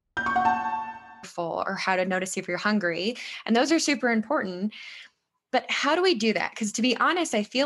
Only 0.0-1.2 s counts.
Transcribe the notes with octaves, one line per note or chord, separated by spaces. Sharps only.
G6
C#6
F#5
A5